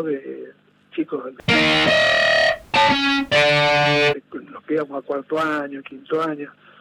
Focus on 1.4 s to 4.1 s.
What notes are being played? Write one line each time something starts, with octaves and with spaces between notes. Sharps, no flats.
A#3 D#4
D#5 E5
C#5 A5
C#4
A4 D5